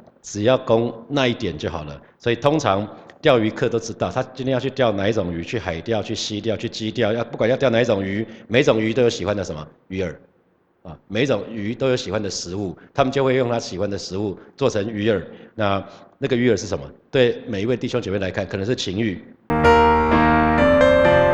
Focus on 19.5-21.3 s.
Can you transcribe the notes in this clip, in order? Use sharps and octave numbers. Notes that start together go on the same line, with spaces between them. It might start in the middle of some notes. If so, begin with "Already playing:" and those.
Already playing: D#2 D#3 A#3
D#2 A#4
D#3 A#3
F2 D5
C5
C3 F3 D5